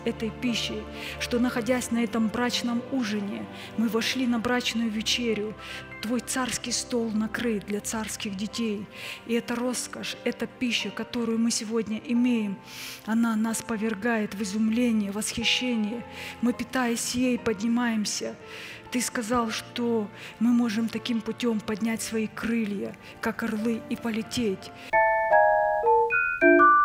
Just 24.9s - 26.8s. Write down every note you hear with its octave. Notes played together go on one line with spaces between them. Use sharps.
E5 A5 A6 C#7
D#5 F5 G#5 A#5 G#6
A#4 A5
F6 F#6 D#7
D4 F4 E5 G6 D7
D6 F#6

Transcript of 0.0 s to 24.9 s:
этой пищей, что, находясь на этом брачном ужине, мы вошли на брачную вечерю, Твой царский стол накрыт для царских детей. И эта роскошь, эта пища, которую мы сегодня имеем, она нас повергает в изумление, восхищение. Мы, питаясь ей, поднимаемся. Ты сказал, что мы можем таким путем поднять свои крылья, как орлы, и полететь